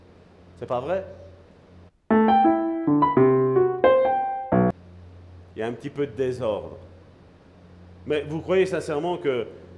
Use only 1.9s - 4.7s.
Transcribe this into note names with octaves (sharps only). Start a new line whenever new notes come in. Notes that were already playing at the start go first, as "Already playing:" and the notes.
A3
G5
E4
D3
B5
C3
F#4
C5
G5
B1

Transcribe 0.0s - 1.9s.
C'est pas vrai?